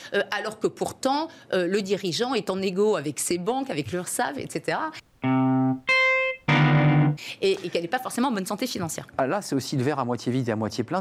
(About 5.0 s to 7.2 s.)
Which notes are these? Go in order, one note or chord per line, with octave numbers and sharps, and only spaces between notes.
C3
C5
D3 D#3 B3 D4 F4 A#4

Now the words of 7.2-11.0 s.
et, qu'elle n'est pas forcément en bonne santé financière. Ah, là, c'est aussi le verre à moitié vide et à moitié plein.